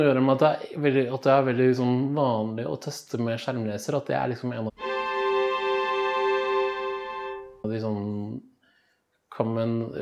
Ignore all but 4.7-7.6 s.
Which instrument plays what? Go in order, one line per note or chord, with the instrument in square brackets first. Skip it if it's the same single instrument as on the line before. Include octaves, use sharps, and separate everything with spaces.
[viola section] G4 C5 A5 C6